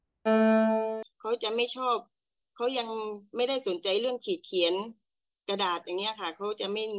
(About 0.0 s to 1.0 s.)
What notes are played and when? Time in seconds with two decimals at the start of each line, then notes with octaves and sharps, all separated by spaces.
0.26 A3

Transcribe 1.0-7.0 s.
เขาจะไม่ชอบเขายังไม่ได้สนใจเรื่องขีดเขียนกระดาษอย่างเงี้ยค่ะเขาจะไม่